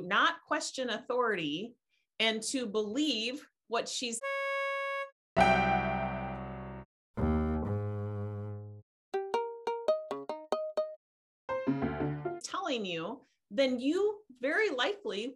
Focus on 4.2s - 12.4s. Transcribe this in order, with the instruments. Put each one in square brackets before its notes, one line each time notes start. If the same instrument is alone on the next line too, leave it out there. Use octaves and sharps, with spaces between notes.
[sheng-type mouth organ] C#5
[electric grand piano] C2 F#3 [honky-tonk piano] E5 F#5 G5
[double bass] D#2
G#2
[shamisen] G4
A#4
A#4
D#5
C#3
D#4
D#5
D#5
[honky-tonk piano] C5
C#3
D2
D3
F4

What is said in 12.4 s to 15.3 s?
telling you, then you very likely